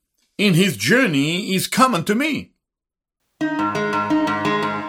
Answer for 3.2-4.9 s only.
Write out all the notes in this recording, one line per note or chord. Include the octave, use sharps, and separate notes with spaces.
D#4
G#2
G#3
G#2
D#4
G#2
G#3
G#2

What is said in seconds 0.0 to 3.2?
in his journey is come unto me,